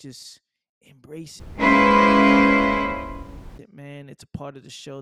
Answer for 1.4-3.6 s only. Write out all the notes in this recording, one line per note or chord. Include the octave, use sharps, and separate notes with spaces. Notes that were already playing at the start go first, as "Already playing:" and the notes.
G#3 A#3 C#4 E4 B4 C5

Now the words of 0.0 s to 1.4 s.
just embrace